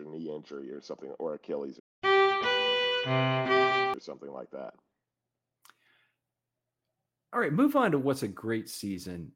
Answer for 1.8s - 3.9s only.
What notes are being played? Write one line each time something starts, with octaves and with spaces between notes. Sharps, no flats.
G4
B4
C3
G4